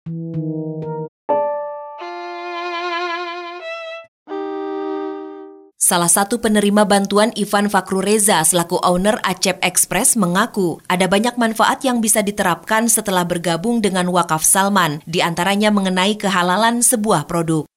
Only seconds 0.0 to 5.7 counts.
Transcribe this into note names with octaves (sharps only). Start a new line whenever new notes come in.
E3
D#3
A#4
D5 A5
F4
E5
D#4 G4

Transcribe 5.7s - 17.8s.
Salah satu penerima bantuan Ivan Fakrureza selaku owner Acep Express mengaku ada banyak manfaat yang bisa diterapkan setelah bergabung dengan Wakaf Salman, di antaranya mengenai kehalalan sebuah produk.